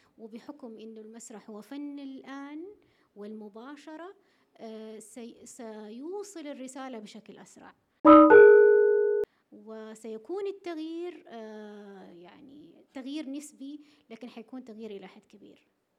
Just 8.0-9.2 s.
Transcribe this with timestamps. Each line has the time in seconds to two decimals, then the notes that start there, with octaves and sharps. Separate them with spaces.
8.05 D#4 D5 B5 D#6 E6
8.30 G#4 A#4 A5 F#6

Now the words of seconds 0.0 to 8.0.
وبحكم أنه المسرح هو فن الآن والمباشرة آه، سي- سيوصل الرسالة بشكل أسرع.